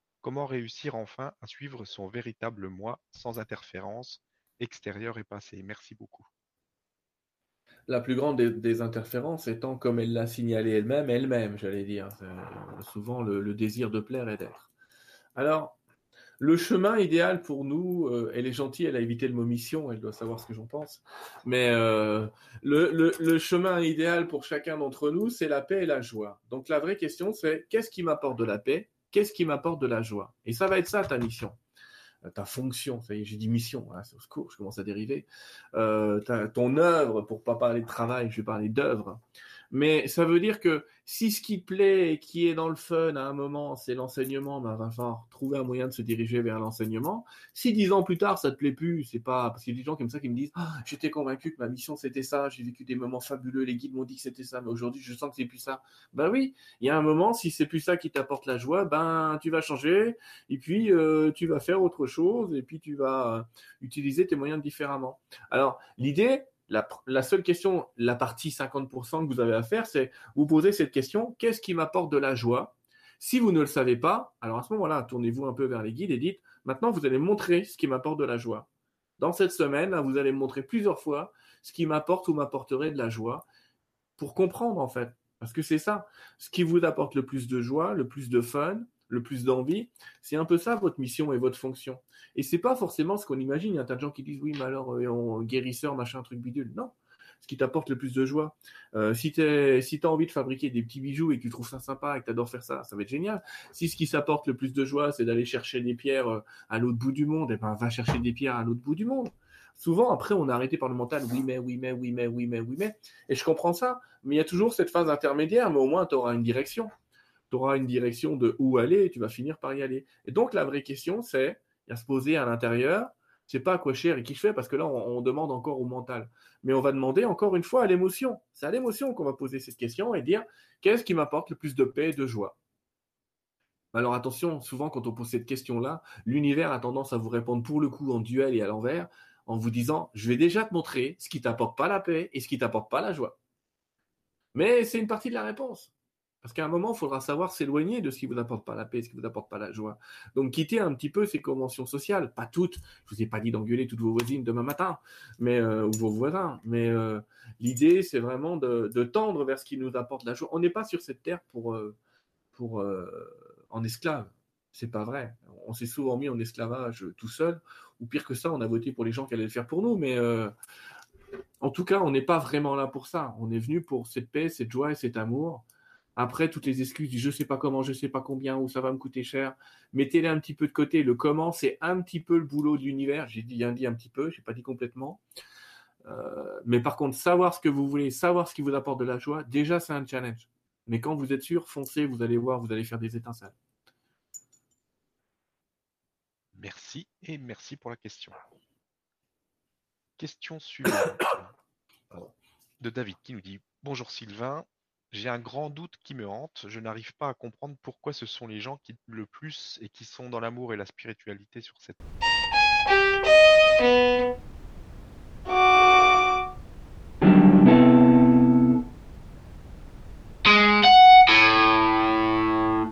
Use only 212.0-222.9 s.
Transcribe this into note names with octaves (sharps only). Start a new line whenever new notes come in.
A#5
G#5
G4
D#5
B3
F#4 D6
D3 D#3 F#3 G3 A3 D4
C3 B3 E4 A4
G#3
F#5
A2